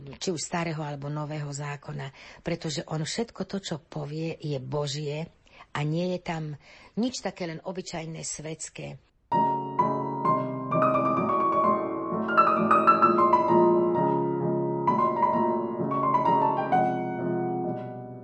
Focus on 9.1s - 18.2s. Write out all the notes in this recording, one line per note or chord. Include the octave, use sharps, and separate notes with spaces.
C#3 F#3 A3 A#5
C#3 F#3 A3 B5
C3 D#3 G3 C6
C3 D#3 G3 D6
D#6
D6
D6
A2 F#3 A3 D6
C#6
C#6
C#6
A2 F#3 A3 C6
A2 F#3 A3
F6
E6
D#6
A2 F#3 A3 D6
D#6
E6
A#2 F3 G#3 E6
C6
B5
A#2 F3 G#3 A#5
C#3 F3 G#3 A#5
C#3 F3 G#3
A#2 F#3 A3 B5
C6
A#5
B5
A#2 F#3 A3 A#5
C#3 F#3 A3
C#6
C6
B5
C#3 F#3 A3 A#5
A5
G5
C3 F3 G#3 F#5
C3 F3 G#3
B2 G3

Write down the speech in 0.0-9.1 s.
či už starého alebo nového zákona, pretože on všetko to, čo povie, je Božie a nie je tam nič také len obyčajné svetské.